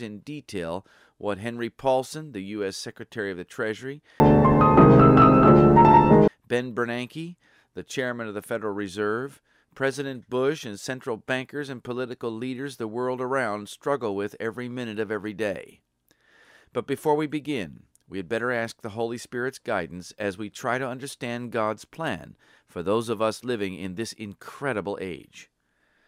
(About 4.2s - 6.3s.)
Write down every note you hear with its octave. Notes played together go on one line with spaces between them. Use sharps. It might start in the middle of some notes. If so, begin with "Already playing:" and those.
Already playing: E1 D2 D3 A5
C6
D#6
C2 C3 D#3 G#3 D#6
E6
E6
D#6
D2 D3 F3 G#3 E6
A#5
A5
A#5
D#3 G#3